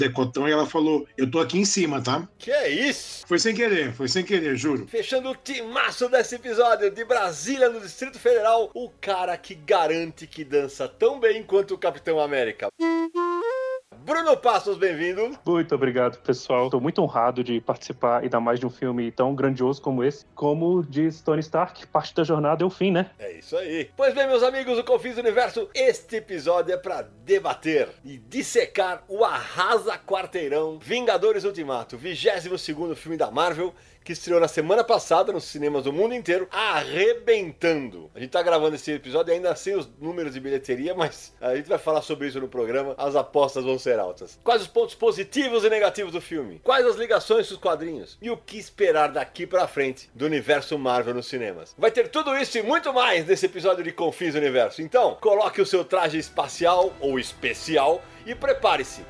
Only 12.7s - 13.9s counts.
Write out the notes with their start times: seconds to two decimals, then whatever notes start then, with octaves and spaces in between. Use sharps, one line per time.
12.79 E4
13.14 F4
13.42 A#4
13.51 C5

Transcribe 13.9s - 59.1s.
Bruno Passos, bem-vindo. Muito obrigado, pessoal. Tô muito honrado de participar, ainda mais de um filme tão grandioso como esse, como diz Tony Stark, parte da jornada é o fim, né? É isso aí. Pois bem, meus amigos do Confins do Universo, este episódio é para debater e dissecar o arrasa quarteirão Vingadores Ultimato, 22 segundo filme da Marvel, que estreou na semana passada nos cinemas do mundo inteiro, arrebentando. A gente tá gravando esse episódio ainda sem os números de bilheteria, mas a gente vai falar sobre isso no programa. As apostas vão ser altas. Quais os pontos positivos e negativos do filme? Quais as ligações com os quadrinhos? E o que esperar daqui pra frente do universo Marvel nos cinemas? Vai ter tudo isso e muito mais nesse episódio de Confins Universo. Então, coloque o seu traje espacial ou especial e prepare-se.